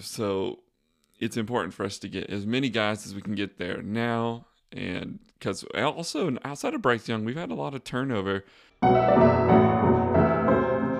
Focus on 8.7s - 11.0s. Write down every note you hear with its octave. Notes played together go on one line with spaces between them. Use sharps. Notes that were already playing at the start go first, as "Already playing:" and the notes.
C2 B2 F#3 F#5
E5
D5
F#1 E2 B2 E5
A1 A2 F#3 F#5
F#1 E2 B2 F#3
D2 C3 E3 E5
D2 C3 F#3 C5
C3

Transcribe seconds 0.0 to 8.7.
So it's important for us to get as many guys as we can get there now. And because also outside of Bryce Young, we've had a lot of turnover.